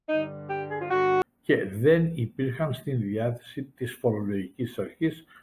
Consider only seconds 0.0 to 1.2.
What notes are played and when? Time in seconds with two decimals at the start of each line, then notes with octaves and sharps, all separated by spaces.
0.09 G2 D3 G3 D#4
0.49 G4
0.71 G#4
0.81 F4
0.91 G2 D3 G3 F#4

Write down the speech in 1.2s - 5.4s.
και δεν υπήρχαν στην διάθεση της φορολογικής αρχής